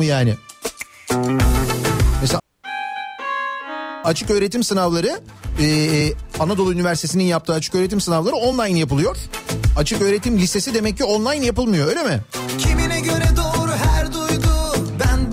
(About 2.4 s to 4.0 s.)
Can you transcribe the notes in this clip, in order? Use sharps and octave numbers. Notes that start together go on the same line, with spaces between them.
G5 G#5
C#5 C6
C#4 D#4